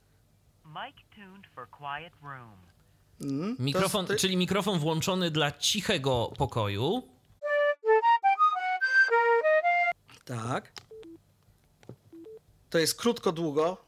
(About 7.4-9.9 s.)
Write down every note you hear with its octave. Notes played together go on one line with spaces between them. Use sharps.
D5
A4
A#5
G5
D#6
F#5
G6
A#4
D#5
F5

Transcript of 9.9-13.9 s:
Tak. To jest krótko, długo.